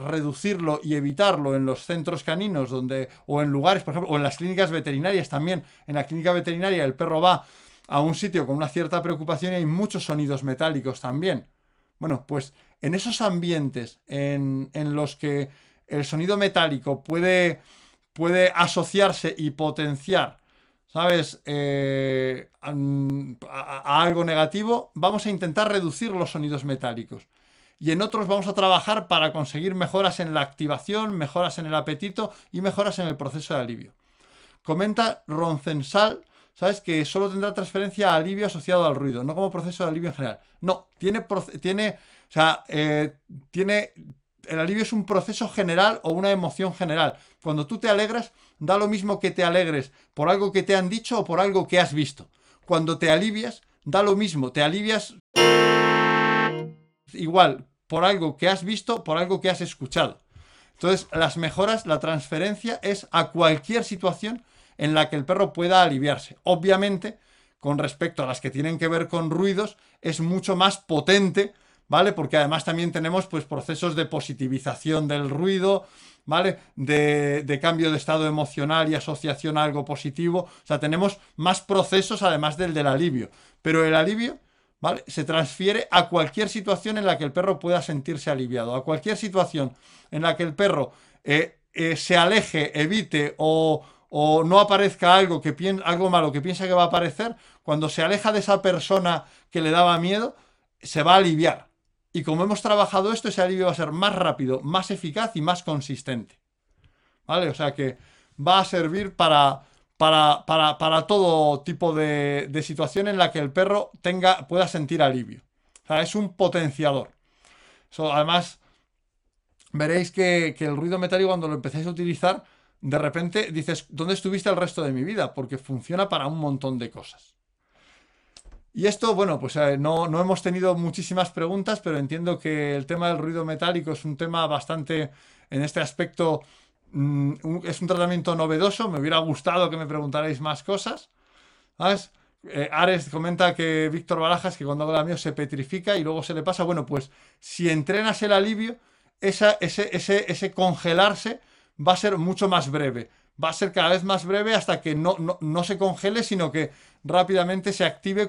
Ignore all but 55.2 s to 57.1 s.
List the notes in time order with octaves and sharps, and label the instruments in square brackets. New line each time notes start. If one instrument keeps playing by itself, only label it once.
[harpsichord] D#3 F4 [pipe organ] A3 C4